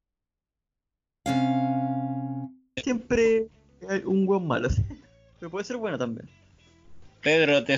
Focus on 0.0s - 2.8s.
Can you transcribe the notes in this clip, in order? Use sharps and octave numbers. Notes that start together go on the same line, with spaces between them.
C3 C#4 F5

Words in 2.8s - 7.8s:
siempre hay un buen malo. Pero puede ser bueno también. Pedro, te